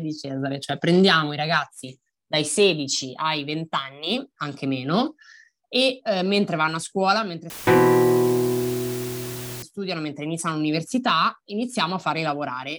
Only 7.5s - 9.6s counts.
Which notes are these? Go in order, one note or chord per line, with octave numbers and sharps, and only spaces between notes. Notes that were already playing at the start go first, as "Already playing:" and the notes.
B2 E3 C4 G4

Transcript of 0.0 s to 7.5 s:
è di Cesare, cioè prendiamo i ragazzi dai 16 ai 20 anni, anche meno, e eh, mentre vanno a scuola, mentre